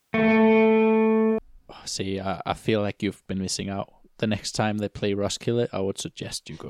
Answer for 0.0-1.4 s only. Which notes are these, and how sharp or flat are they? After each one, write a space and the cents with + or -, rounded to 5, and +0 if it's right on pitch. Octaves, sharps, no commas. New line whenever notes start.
A3 +5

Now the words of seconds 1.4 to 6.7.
See, I, I feel like you've been missing out. The next time they play Roskilde, I would suggest you go.